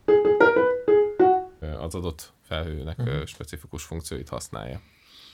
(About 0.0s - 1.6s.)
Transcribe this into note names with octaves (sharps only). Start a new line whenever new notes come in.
G#4
G#4
A#4
B4
G#4
F#4